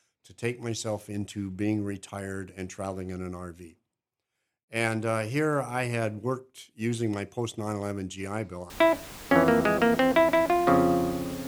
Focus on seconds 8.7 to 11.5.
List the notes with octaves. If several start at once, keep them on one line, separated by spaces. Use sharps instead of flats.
E4
F2 E3 C#4
A#3
G#3
A#3
C4
E4
E4
F4
F2 C#3 F3